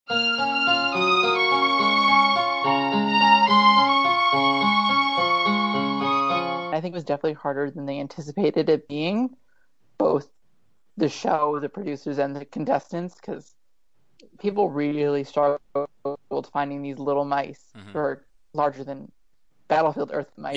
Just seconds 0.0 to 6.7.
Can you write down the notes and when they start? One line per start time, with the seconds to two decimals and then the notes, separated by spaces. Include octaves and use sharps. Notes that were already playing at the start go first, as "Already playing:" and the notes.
0.10 A#3 F6
0.38 C#4
0.53 F6
0.67 F4
0.94 F#3 D#6
1.23 A#3
1.37 C#6
1.51 C#4
1.79 G#3
2.08 C#4
2.36 F4
2.64 C#3 A#5
2.92 G#3
3.06 A#5
3.21 C#4
3.48 G#3 C6
3.76 C#4
3.90 C#6
4.05 F4
4.33 C#3
4.61 G#3
4.89 C#4
5.17 F3
5.45 G#3
5.74 C#3
6.01 C#3 D#6
6.30 F3 C#6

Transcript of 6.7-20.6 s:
I think it was definitely harder than they anticipated it being, both the show, the producers, and the contestants, because people really struggled finding these little mice Mhm. who are larger than Battlefield Earth mice.